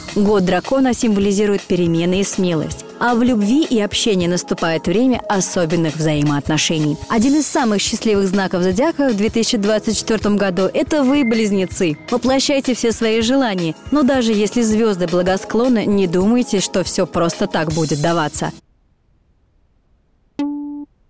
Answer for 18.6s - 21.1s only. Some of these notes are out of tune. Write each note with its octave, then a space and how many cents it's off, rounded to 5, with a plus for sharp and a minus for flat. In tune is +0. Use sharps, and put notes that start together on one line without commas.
D4 -20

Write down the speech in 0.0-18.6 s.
Год дракона символизирует перемены и смелость. А в любви и общении наступает время особенных взаимоотношений. Один из самых счастливых знаков зодиака в 2024 году– это вы, близнецы. Воплощайте все свои желания. Но даже если звезды благосклонны, не думайте, что все просто так будет даваться.